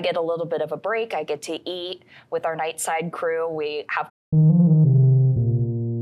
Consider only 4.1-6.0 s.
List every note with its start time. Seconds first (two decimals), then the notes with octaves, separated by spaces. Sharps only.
4.32 D#3
4.49 F3
4.67 D#3
4.84 C3
5.36 A#2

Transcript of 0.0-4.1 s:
get a little bit of a break. I get to eat with our nightside crew. We have